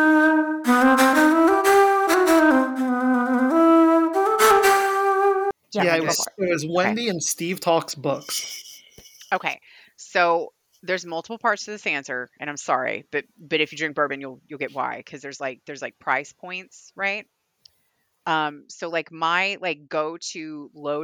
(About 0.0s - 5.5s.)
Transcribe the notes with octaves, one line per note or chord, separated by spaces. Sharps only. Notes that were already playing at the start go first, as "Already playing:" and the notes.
Already playing: D#4
B3
C4
C4
D#4
E4
G4
G4
E4
F#4
E4
D#4
C4
C4
B3
C4
B3
C4
B3
C4
E4
G4
A4
A4
G4
G4